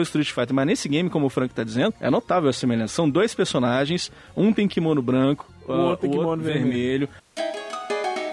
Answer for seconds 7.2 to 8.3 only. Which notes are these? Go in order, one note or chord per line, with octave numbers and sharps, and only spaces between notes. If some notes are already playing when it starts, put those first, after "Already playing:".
D#4 E4 G5
G#4 C#5
F#5 D#6
G#4 B4 D5 D#5
F#4 G5 G#5
D#4 F#4 G4 E5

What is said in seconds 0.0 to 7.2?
o Street Fighter, mas nesse game, como o Frank tá dizendo, é notável a semelhança. São dois personagens, um tem kimono branco, O outro o kimono vermelho.